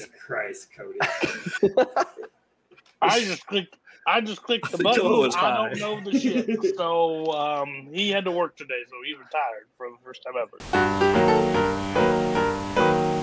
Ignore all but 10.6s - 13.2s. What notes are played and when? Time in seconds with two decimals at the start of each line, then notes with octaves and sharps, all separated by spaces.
10.73 G2 F#4
11.01 G4
11.14 D#3 F#3 A#3
11.28 A4
11.54 G2 A#4
11.95 D#3 F#3 A#3 B4
12.35 G2 A#4
12.76 D#3 F#3 A#3 B4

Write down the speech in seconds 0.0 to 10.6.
Christ, Cody! I just clicked. I just clicked the think button. Was I don't know the shit. So um, he had to work today, so he retired for the first time ever.